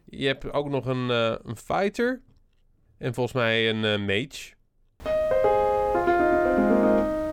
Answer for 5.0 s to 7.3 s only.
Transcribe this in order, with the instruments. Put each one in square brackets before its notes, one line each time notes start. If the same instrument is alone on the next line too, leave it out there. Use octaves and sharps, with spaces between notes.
[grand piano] D#5
C5
G#4
F4
F4
D#4
D#4
C4
G#3
A#3
D#4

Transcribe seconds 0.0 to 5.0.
Je hebt ook nog een, uh, een fighter. En volgens mij een mage.